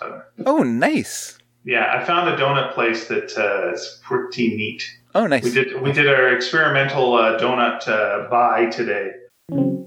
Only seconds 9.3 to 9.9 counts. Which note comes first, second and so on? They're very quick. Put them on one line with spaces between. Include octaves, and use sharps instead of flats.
E3 C#4 C#3 C4 F#3